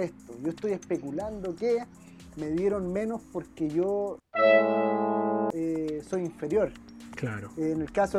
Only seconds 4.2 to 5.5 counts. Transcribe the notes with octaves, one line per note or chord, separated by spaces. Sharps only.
A2 G#3 C#5 E5